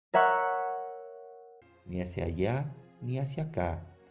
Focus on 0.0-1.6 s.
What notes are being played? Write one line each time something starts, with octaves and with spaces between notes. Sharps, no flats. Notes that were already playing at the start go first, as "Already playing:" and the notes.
A#4 C#5 E5 F#5 C#6